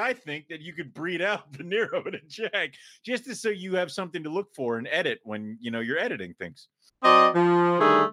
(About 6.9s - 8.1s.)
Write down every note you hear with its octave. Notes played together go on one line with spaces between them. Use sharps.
F#3 C4 D5 D#5
F3
D3 D#3 G3 A3 G#4